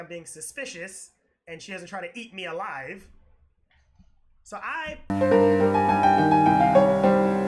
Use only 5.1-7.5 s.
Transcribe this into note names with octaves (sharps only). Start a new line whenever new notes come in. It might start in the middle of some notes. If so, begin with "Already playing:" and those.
Already playing: G2
C5
G2 A#4
G3 A#4
G#5
G3 G#5
G5
D#3 G5
G#5
C2 G5
F5
G3 C#5
G3 C5